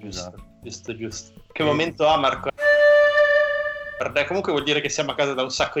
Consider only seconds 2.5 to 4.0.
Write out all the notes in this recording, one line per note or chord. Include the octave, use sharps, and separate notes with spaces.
D5